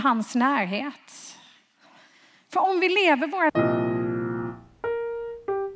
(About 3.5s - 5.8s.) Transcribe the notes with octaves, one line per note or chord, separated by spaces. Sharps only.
C2 A#2 F3 D#5
A#4
G4